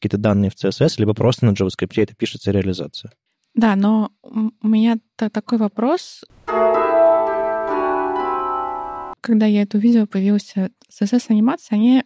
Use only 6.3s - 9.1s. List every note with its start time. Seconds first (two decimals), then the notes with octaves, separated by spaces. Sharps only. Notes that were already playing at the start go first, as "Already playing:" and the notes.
6.47 A3 F#4 G#4 A#4
6.74 E4 G4 E5 A5
7.07 A4
7.27 G4
7.67 G3 D4 F#4 G#5
8.16 C4 B5